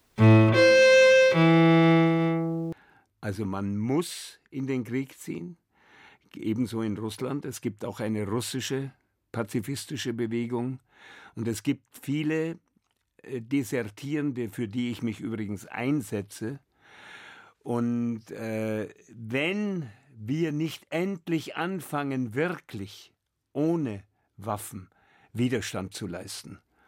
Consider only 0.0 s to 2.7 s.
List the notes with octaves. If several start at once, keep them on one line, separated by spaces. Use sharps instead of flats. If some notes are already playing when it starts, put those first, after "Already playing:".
A2
C5
E3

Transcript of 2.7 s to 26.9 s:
Also man muss in den Krieg ziehen. Ebenso in Russland. Es gibt auch eine russische pazifistische Bewegung. Und es gibt viele äh, Desertierende, für die ich mich übrigens einsetze. Und äh, wenn wir nicht endlich anfangen, wirklich ohne Waffen Widerstand zu leisten,